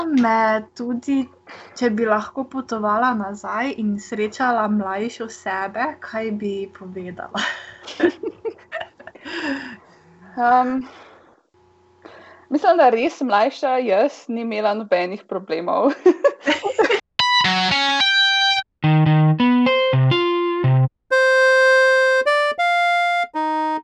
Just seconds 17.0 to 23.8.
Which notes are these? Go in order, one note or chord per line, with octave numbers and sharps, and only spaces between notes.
B5
F#3
C#4
G5
D#3
D#3
B3
C5
C3
F4
C3
C5
D5
F5
D#4